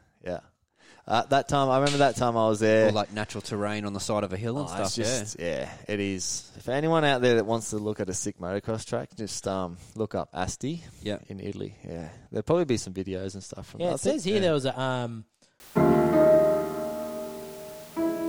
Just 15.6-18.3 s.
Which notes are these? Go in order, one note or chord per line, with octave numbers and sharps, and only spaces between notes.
D#2 C#3 F3 A3 F4
D#4
E4